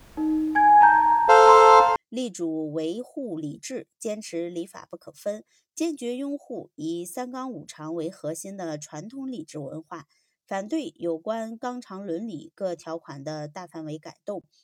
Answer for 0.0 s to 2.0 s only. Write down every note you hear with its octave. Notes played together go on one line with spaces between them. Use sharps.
D#4
G#5 G#6
A5 A#5 G6
A4 C5 F5
A5 A#5 C6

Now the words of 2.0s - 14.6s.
力主维护礼制，坚持礼法不可分，坚决拥护以三纲五常为核心的传统礼制文化。反对有关纲常伦理各条款的大范围改动，